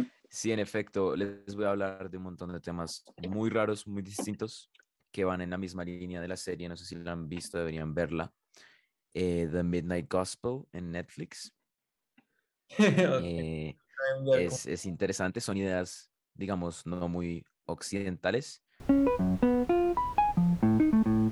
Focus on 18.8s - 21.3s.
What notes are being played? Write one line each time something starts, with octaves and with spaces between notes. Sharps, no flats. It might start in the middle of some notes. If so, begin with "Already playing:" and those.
C#4
B4
F#2
B3
F4
B5
G#5
F3
A2
D#4
A3
A2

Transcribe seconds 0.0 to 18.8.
Sí, en efecto, les voy a hablar de un montón de temas muy raros, muy distintos, que van en la misma línea de la serie. No sé si la han visto, deberían verla. Eh, The Midnight Gospel en Netflix. Eh, es, es interesante, son ideas, digamos, no muy occidentales,